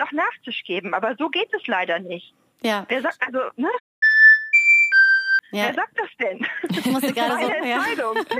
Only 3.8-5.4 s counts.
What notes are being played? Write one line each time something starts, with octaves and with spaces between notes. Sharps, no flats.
A6
D7
G6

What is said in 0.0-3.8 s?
auch Nachtisch geben. Aber so geht es leider nicht. Ja. Wer sagt, also, ne?